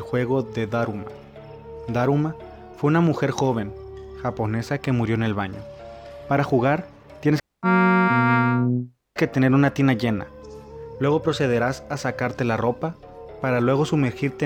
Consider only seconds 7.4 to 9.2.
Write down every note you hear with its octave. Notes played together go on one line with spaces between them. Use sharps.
F#3 A#3
B2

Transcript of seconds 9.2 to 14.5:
que tener una tina llena. Luego procederás a sacarte la ropa para luego sumergirte